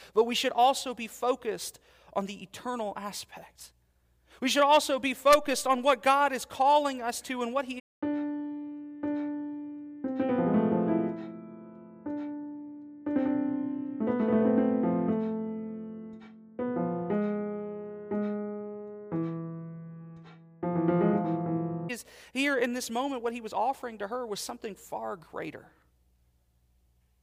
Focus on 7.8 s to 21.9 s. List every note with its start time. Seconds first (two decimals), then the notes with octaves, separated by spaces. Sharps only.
8.02 D4
9.03 D4
10.04 C4
10.20 C4
10.29 B3
10.38 F3
10.47 G#3
10.54 A3
10.71 F3
10.88 E4
12.06 D4
13.06 D4
13.16 C4
13.25 D4
14.00 A3
14.07 B3
14.20 A3
14.28 B3
14.32 A3
14.40 B3
14.45 C4
14.58 C4
14.83 F3
15.08 A3
16.59 B3
16.76 F3
17.10 G#3
18.11 G#3
19.12 E3
20.63 F3
20.75 E3
20.88 F3
21.01 G#3
21.13 F3
21.24 E3
21.46 E3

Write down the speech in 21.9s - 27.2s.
is here in this moment, what He was offering to her was something far greater.